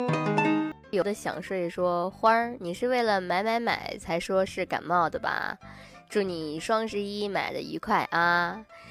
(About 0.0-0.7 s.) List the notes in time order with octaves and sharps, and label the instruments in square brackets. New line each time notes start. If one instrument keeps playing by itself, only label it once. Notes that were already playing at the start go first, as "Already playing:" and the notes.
Already playing: [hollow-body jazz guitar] B3
D#3 D#5
G#3
A5
D#4